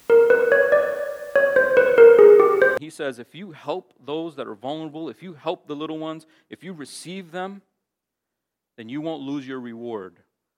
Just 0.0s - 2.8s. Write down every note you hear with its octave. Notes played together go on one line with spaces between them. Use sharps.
A#4
B4
C#5
D5
C#5
C5
B4
A#4
G#4
G4
C5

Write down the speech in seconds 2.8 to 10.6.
he says, If you help those that are vulnerable, if you help the little ones, if you receive them, then you won't lose your reward.